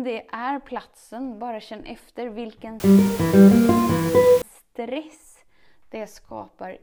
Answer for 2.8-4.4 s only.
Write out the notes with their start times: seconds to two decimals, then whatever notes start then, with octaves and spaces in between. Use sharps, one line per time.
2.84 G3
2.99 A#4
3.19 E3
3.33 G3
3.51 A#3
3.69 F4
3.89 E3
4.15 B4